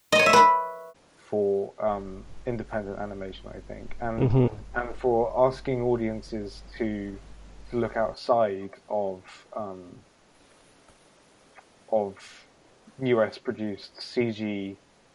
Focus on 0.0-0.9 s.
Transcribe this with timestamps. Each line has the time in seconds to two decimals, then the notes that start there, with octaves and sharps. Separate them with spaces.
0.12 D#5
0.19 C#5
0.26 E5
0.33 B4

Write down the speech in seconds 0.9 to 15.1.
for um, independent animation, I think, and Mhm. and for asking audiences to to look outside of um, of US produced CG